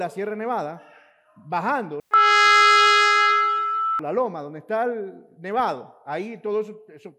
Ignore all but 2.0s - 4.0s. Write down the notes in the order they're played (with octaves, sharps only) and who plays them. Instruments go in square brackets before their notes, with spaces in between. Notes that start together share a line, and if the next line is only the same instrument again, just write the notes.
[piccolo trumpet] G#4 [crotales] E6